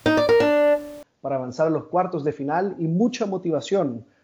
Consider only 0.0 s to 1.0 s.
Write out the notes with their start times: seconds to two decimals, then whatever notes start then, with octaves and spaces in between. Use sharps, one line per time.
0.06 D#4
0.17 D5
0.29 A#4
0.40 D4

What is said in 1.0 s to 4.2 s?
para avanzar a los cuartos de final y mucha motivación